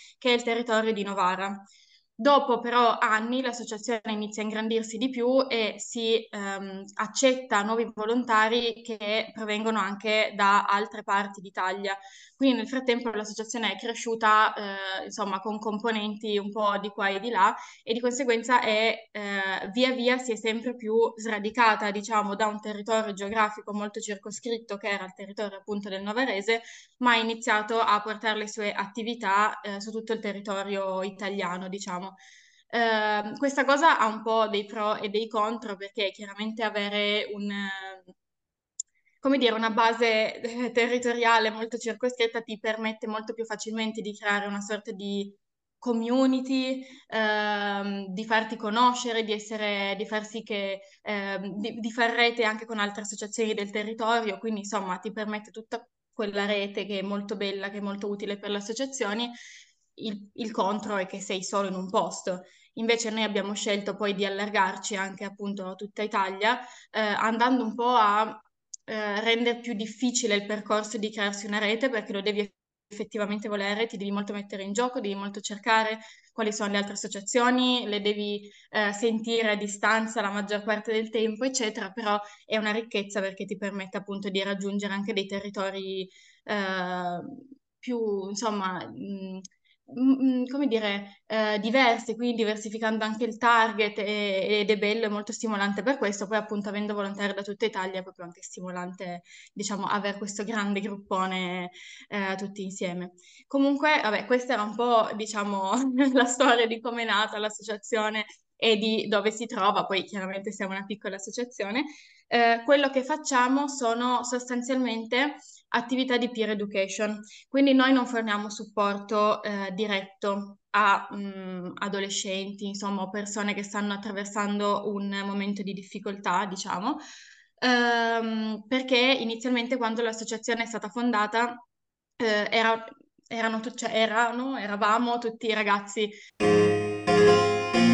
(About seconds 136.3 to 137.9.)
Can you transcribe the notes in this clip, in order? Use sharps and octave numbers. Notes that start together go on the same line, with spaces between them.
G#2 F3 D#4
G#2 F3 F4
G#4
C4 F4
A#2 F3 C4 F4